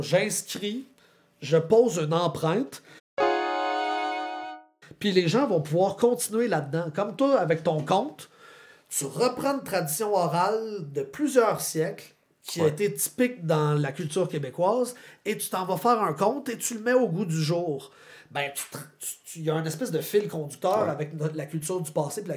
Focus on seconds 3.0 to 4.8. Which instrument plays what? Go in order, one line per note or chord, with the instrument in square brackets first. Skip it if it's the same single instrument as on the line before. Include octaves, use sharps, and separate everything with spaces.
[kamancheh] D#4 F#5 [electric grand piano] F4 G#4 C#5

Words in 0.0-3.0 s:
J'inscris, je pose une empreinte,